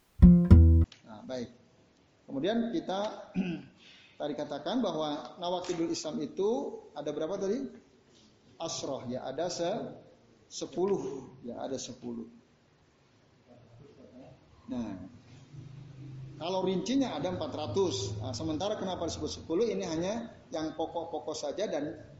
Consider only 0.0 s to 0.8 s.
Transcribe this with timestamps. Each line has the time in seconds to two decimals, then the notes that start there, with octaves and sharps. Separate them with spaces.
0.22 F3
0.51 E2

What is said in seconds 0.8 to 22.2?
Nah, baik. Kemudian kita tadi katakan bahwa nawakidul Islam itu ada berapa tadi? Asroh ya, ada se sepuluh ya, ada sepuluh. Nah, kalau rincinya ada 400. Nah, sementara kenapa disebut 10 ini hanya yang pokok-pokok saja dan